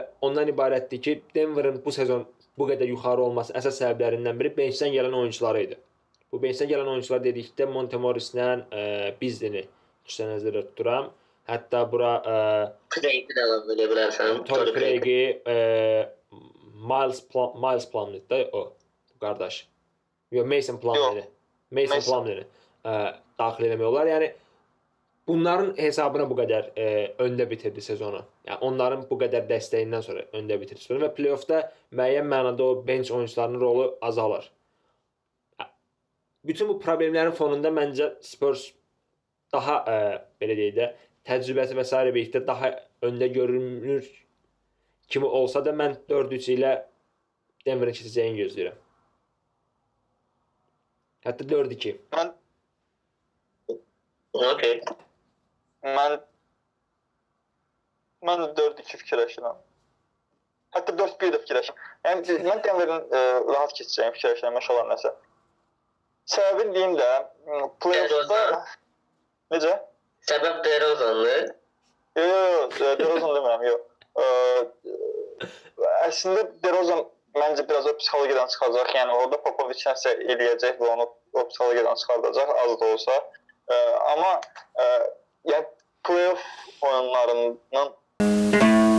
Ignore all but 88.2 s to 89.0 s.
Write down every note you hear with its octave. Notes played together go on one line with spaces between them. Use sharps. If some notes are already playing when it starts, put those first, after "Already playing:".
Already playing: G#2 G#3
G#3
A2 A3